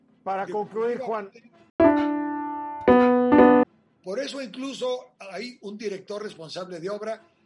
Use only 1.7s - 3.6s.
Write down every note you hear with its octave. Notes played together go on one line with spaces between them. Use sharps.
E4
D4
B3
D4
B3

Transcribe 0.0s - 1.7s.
Para concluir, Juan.